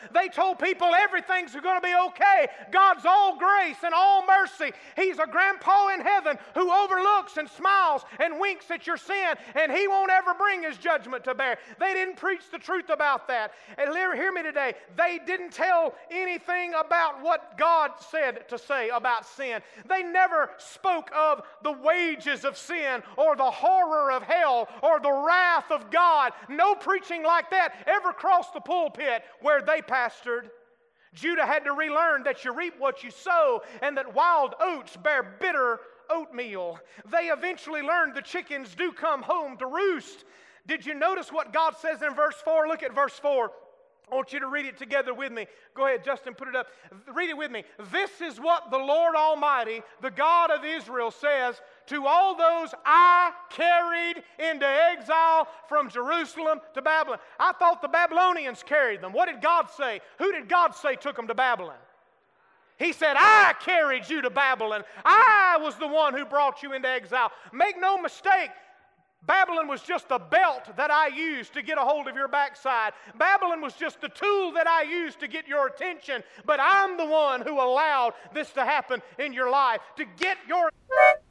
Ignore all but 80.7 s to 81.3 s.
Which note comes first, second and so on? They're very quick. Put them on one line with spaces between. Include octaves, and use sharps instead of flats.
C5 D#5 D5 F#5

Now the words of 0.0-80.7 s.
They told people everything's going to be okay. God's all grace and all mercy. He's a grandpa in heaven who overlooks and smiles and winks at your sin, and He won't ever bring His judgment to bear. They didn't preach the truth about that. And hear me today. They didn't tell anything about what God said to say about sin. They never spoke of the wages of sin or the horror of hell or the wrath of God God. No preaching like that ever crossed the pulpit where they pastored. Judah had to relearn that you reap what you sow and that wild oats bear bitter oatmeal. They eventually learned the chickens do come home to roost. Did you notice what God says in verse 4? Look at verse 4. I want you to read it together with me. Go ahead, Justin, put it up. Read it with me. This is what the Lord Almighty, the God of Israel, says to all those I carried into exile from Jerusalem to Babylon. I thought the Babylonians carried them. What did God say? Who did God say took them to Babylon? He said, I carried you to Babylon. I was the one who brought you into exile. Make no mistake, Babylon was just a belt that I used to get a hold of your backside. Babylon was just the tool that I used to get your attention. But I'm the one who allowed this to happen in your life to get your